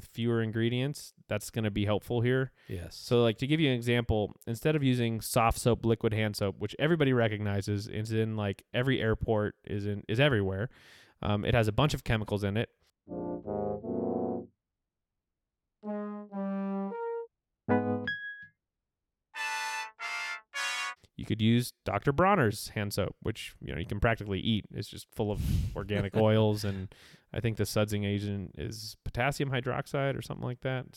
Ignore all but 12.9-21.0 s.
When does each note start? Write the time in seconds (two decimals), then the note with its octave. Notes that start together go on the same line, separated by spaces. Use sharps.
13.08 A#1 F2 G#2 F3 D4
13.44 D#2 G#2
13.83 F#2 A#2 A3 B3
15.84 G#3
16.32 G3
16.91 A#4
17.68 G#2 G#3 B3 B4
18.07 G#6
19.35 A3 D4 B4 A5
19.99 A3 A#3 D4 F4 A4 F5
20.55 B3 D4 F4 C#5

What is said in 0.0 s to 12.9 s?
fewer ingredients. That's going to be helpful here. Yes. So, like to give you an example, instead of using soft soap, liquid hand soap, which everybody recognizes, is in like every airport, is in is everywhere. Um, it has a bunch of chemicals in it.